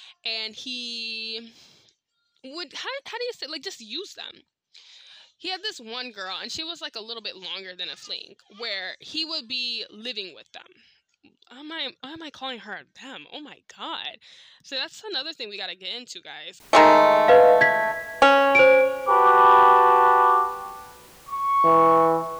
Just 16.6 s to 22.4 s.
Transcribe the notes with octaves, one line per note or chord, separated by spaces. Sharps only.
D#3 G#3 A3
B4 D#5 F5
G#6 B6
C#4
C5 D7
F#4 G4 B4 A5 B5 D6
C#6
E3